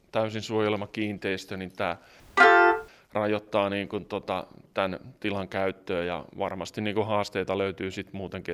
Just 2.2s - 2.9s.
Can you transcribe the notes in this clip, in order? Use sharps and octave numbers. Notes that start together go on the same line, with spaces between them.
F4 G4 A4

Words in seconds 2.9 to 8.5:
rajoittaa niin kuin tota, tämän tilan käyttöä ja varmasti niin kuin haasteita löytyy sitten muutenkin,